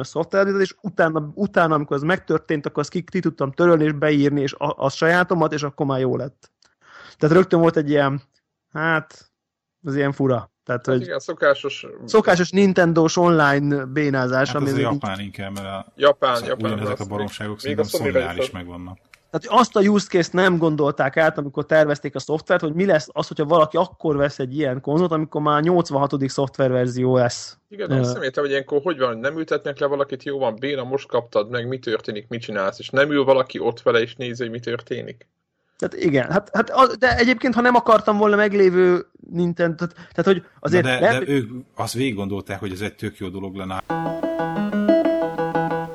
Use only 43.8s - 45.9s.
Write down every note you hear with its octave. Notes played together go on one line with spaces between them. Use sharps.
E3
E4
E4
E3
G#3
G#3
E4
E4
E3
E3
E3
E3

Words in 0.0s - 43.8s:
szoftverét, és utána, utána, amikor ez megtörtént, akkor azt ki, ki tudtam törölni és beírni, és a, a sajátomat, és akkor már jó lett. Tehát rögtön volt egy ilyen, hát, az ilyen fura. Tehát, hát hogy igen, szokásos... Szokásos Nintendo-s online bénázás. Hát ami az a japán inkább, mert a, Japán, szóval Japán. ugyanezek a baromságok szerintem sony is megvannak. Tehát azt a use case nem gondolták át, amikor tervezték a szoftvert, hogy mi lesz az, hogyha valaki akkor vesz egy ilyen konzolt, amikor már 86. szoftververzió lesz. Igen, azt nem értem, hogy ilyenkor hogy van, nem ültetnek le valakit, jó van, béna, most kaptad meg, mi történik, mit csinálsz, és nem ül valaki ott vele, és nézi, hogy mi történik. Tehát igen, hát, hát de egyébként, ha nem akartam volna meglévő Nintendo, tehát, tehát hogy azért... de, lehet, de ők azt végig gondolták, hogy ez egy tök jó dolog lenne, ha